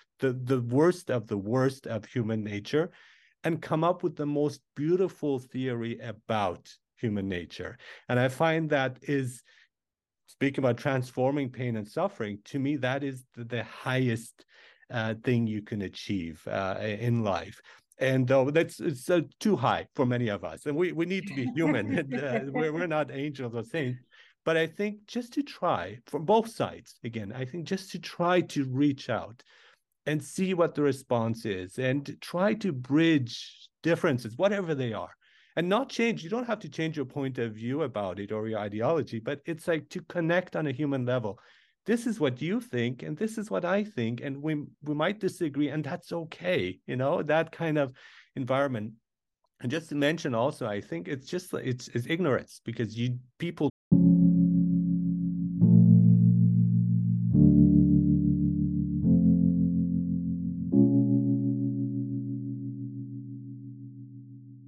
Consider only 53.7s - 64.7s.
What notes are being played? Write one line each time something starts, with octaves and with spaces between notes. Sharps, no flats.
C2 C3 F3 G#3 C#4
A#2 F3 A3
D#2 D3 F#3 A3 D4
F2 C3 F3 A3 C4
B2 G#3 C#4 F4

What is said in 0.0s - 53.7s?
the, the worst of the worst of human nature and come up with the most beautiful theory about human nature? And I find that is speaking about transforming pain and suffering, to me, that is the, the highest uh, thing you can achieve uh, in life and uh, that's it's uh, too high for many of us and we, we need to be human and uh, we're, we're not angels or saints. But i think just to try from both sides again i think just to try to reach out and see what the response is and try to bridge differences whatever they are and not change. You don't have to change your point of view about it or your ideology but it's like to connect on a human level this is what you think and this is what i think and we we might disagree and that's okay you know that kind of environment. And just to mention also i think it's just it's, it's ignorance because you people